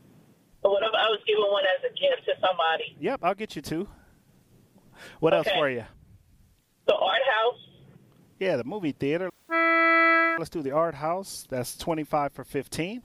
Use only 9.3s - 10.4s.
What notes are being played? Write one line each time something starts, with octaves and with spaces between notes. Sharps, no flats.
E4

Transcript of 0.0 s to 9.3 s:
Or what if I was giving one as a gift to somebody? Yep, I'll get you two. What else Okay. for you? The art house. Yeah, the movie theater.